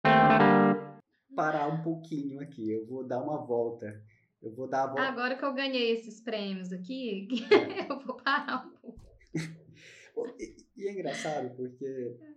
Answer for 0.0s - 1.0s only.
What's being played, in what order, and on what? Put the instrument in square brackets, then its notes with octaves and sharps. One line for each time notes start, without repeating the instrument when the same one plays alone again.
[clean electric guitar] D#2 A3 C4
D3
A3
D3 G3 A#3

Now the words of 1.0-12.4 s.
parar um pouquinho aqui, eu vou dar uma volta. Eu vou dar a volta. Agora que eu ganhei esses prêmios aqui, eu vou parar um pouco. e, e, é engraçado porque